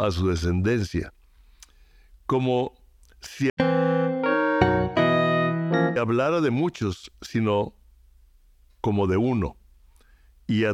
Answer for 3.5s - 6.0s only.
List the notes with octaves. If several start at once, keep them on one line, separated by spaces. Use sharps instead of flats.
E3 C4
D#4 A#4 C#5
B1 F#2 F#4
B2 E3 E4 D#5
F3 A#3 C#4 A#6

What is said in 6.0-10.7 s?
hablara de muchos, sino como de uno, y a